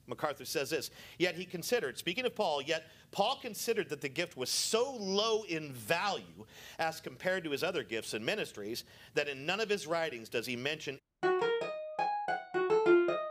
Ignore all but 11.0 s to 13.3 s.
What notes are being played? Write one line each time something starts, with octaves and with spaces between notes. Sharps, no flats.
F#4
A#4
D#5
G#5
F#5
F#4
A4
F4
D#5